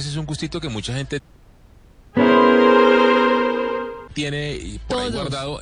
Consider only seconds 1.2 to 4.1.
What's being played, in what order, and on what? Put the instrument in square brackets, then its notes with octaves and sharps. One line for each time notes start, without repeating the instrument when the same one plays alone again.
[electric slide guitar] B3 C#4 E4 [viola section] G#4 A#4 C5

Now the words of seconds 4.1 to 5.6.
tiene por ahí guardado.